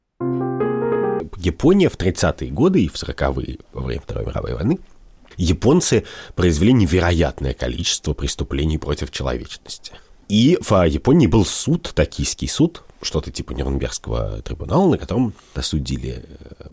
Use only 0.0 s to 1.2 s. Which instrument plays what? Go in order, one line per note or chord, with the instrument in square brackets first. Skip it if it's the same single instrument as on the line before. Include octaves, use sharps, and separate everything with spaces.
[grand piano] C3 F4
G4
A#3 G#4
A#4
G#4
G3 G4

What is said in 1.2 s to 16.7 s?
Япония в 30-е годы и в 40-е во время Второй мировой войны японцы произвели невероятное количество преступлений против человечности. И в Японии был суд, токийский суд, что-то типа Нюрнбергского трибунала, на котором осудили э,